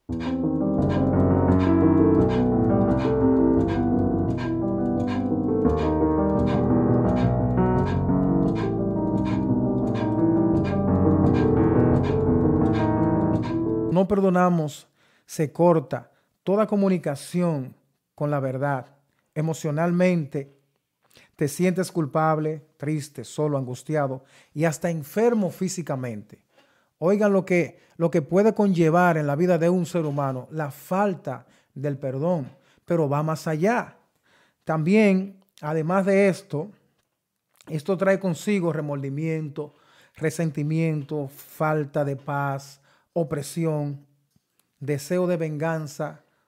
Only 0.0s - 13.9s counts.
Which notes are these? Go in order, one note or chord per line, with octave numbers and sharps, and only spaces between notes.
E2
C4
D#3
G3
F#1
C4
F#2
F#3
F#2
E4
D#3
A3
B1
B3
A2
G3
C2
A3
C3
E3
G1
B3
F#2
E3
B2
E4
G3
B3
G2
C4
D#3
A3
D#2
D#4
D#3
G3
E1
E1
E2
B2
B1
B1
B2
F#3
F#1
F#1
F#2
E3
A2
G4
G3
D#4
C2
C2
B2
G3
A2
D#4
E3
G3
F#1
G3
F#2
D#3
E1
A3
E2
B2
F#1
A3
E2
D#3
A2
D#4
E3
G3
B2
E4
A3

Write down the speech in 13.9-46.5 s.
no perdonamos, se corta toda comunicación con la verdad. Emocionalmente te sientes culpable, triste, solo, angustiado y hasta enfermo físicamente. Oigan lo que, lo que puede conllevar en la vida de un ser humano la falta del perdón, pero va más allá. También, además de esto, esto trae consigo remordimiento, resentimiento, falta de paz, opresión, deseo de venganza,